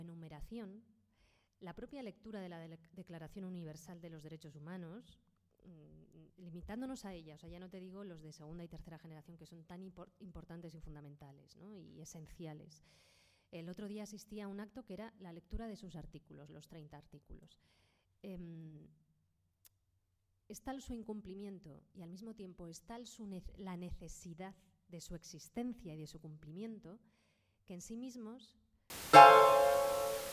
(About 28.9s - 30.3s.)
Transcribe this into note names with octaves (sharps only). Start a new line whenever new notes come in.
A4 C5 C#5 F5 G#5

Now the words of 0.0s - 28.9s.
enumeración, la propia lectura de la Declaración Universal de los Derechos Humanos, Mm, limitándonos a ella, o sea, ya no te digo los de segunda y tercera generación que son tan importantes y fundamentales y esenciales. El otro día asistí a un acto que era la lectura de sus artículos, los 30 artículos. Eh, es tal su incumplimiento y al mismo tiempo es tal su la necesidad de su existencia y de su cumplimiento que en sí mismos